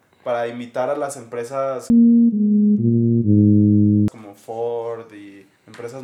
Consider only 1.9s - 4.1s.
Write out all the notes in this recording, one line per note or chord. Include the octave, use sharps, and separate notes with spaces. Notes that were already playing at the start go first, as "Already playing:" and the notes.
Already playing: A#3
G#3
A#2
G#2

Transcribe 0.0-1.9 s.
Para invitar a las empresas